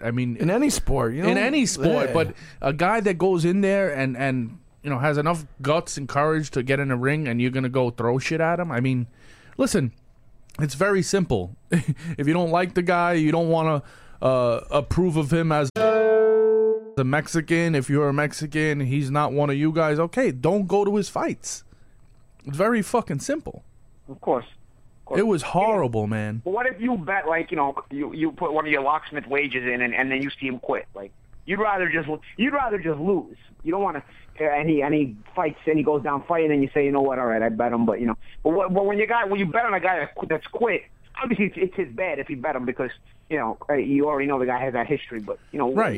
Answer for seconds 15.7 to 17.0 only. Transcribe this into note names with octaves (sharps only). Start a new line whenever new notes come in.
A3 A#3